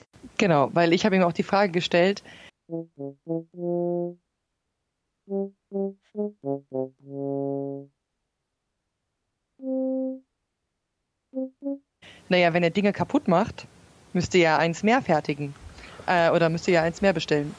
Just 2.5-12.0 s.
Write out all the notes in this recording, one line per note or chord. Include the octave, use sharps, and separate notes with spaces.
E3
C#3
E3
F3
G3
G3
G#3
C#3
C3
C#3
C4
C4
C#4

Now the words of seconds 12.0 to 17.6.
naja, wenn er Dinge kaputt macht, müsste er eins mehr fertigen. Äh, oder müsste er eins mehr bestellen.